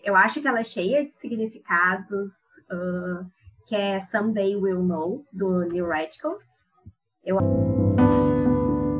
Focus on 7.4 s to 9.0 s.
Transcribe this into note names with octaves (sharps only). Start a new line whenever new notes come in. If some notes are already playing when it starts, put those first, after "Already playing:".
Already playing: G2 E3 C4 E4
A1
G2 E3
D2 B3 D4
D3
D2 B3
D3